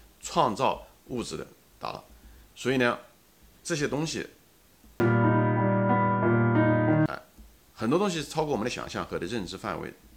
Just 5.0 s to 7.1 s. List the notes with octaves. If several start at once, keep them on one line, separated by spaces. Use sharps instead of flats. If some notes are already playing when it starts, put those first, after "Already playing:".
Already playing: A#2 G3 B3
D#4
G3
B3
A#2
D#4
D#3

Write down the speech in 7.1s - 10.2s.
很多东西超过我们的想象和的认知范围，